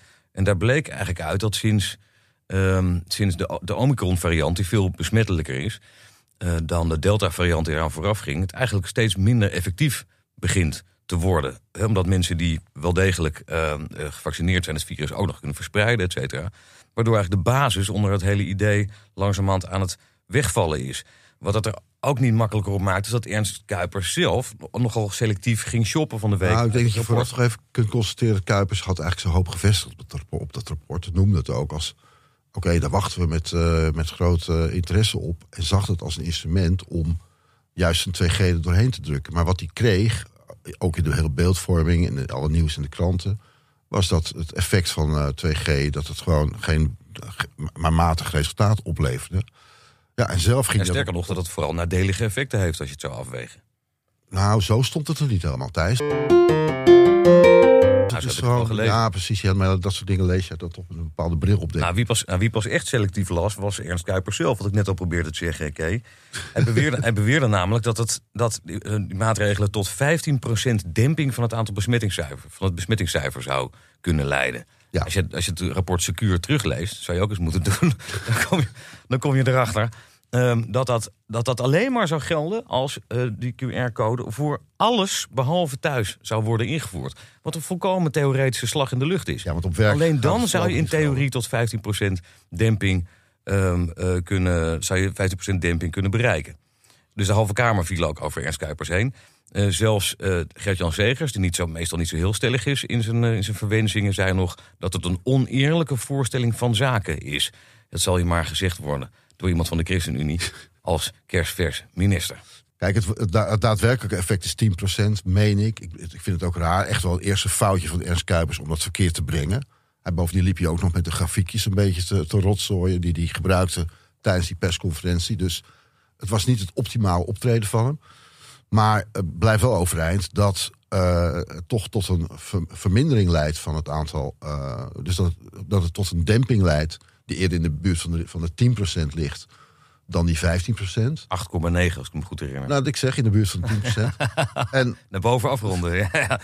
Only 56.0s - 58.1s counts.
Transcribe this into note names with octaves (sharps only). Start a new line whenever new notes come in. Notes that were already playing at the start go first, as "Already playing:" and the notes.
Already playing: D3
C3
F4
D#3
C3
F4
G3
F3
A#4
C4
G2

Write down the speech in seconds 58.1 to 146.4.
Nou, het is gewoon, ja, precies. Ja, maar dat soort dingen lees je dat op een bepaalde bril op. Nou, wie, pas, nou, wie pas echt selectief las, was Ernst Kuipers zelf. Wat ik net al probeerde te zeggen. Hij, beweerde, hij beweerde namelijk dat, het, dat die, die maatregelen tot 15% demping van het aantal besmettingscijfer, van het besmettingscijfer zou kunnen leiden. Ja. Als, je, als je het rapport secuur terugleest, zou je ook eens moeten doen. dan, kom je, dan kom je erachter Um, dat, dat, dat dat alleen maar zou gelden als uh, die QR-code voor alles behalve thuis zou worden ingevoerd. Wat een volkomen theoretische slag in de lucht is. Ja, want op werk alleen dan zou je in theorie tot 15% demping um, uh, kunnen, zou je 15% demping kunnen bereiken. Dus de halve Kamer viel ook over Ernst Kuipers heen. Uh, zelfs Gert-Jan Zegers, die niet zo, meestal niet zo heel stellig is in zijn, in zijn verwensingen, zei nog dat het een oneerlijke voorstelling van zaken is. Dat zal je maar gezegd worden door iemand van de ChristenUnie als kerstvers minister. Kijk, het, daadwerkelijke effect is 10%, meen ik. ik. ik. vind het ook raar. Echt wel het eerste foutje van Ernst Kuipers om dat verkeerd te brengen. En bovendien liep je ook nog met de grafiekjes een beetje te, te rotzooien... die hij gebruikte tijdens die persconferentie. Dus het was niet het optimale optreden van hem. Maar het blijft wel overeind dat uh, toch tot een vermindering leidt van het aantal. Uh, dus dat, dat het tot een demping leidt, die eerder in de buurt van de, van de 10% ligt dan die 15%. 8,9 als ik me goed herinner. Nou, ik zeg in de buurt van 10%. en, Naar boven afronden, ja.